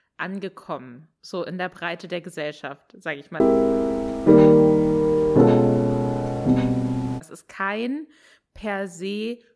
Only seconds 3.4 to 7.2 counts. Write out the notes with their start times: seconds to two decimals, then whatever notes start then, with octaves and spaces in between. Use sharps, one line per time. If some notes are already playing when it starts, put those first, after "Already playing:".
Already playing: G#3 C4 E4 G4 A#4
4.26 D#3 G3 A#3
5.35 B2 G#3 C#4 F4 A4
6.45 B2 G3 C4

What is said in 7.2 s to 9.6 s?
Es ist kein per se